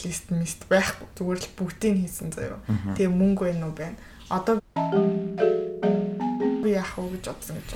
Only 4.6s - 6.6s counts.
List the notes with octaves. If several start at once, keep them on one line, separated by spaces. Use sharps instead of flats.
E3 C#4 D#5 E5 A5 A#5
F3 G3 G#3 G4
F#4 G#4 A4 D5 E5 F5
F3 G3 A#3 G#4 D5 E5
B3 G#5
A3 C4 G#4